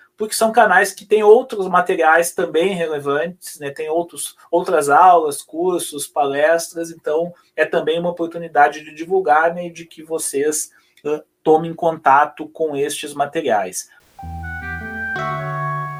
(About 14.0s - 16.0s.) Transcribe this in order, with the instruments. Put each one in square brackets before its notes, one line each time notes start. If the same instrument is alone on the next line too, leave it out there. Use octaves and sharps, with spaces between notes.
[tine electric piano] E2 G5
[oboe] F#5
[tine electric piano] E2 [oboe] G4
[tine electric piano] A3 [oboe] G5
[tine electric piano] D3 [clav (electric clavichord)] F#4 E5 [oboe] C#6
[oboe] C#5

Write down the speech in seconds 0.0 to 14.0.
porque são canais que têm outros materiais também relevantes, né? tem outros, outras aulas, cursos, palestras, então é também uma oportunidade de divulgar né, e de que vocês uh, tomem contato com estes materiais.